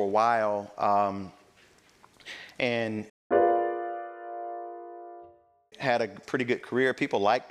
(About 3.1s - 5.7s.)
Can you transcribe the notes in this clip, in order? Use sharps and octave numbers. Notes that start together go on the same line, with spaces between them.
F4 G#4 A#4 B4 D5 F5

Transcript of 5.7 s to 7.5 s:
had a pretty good career. People liked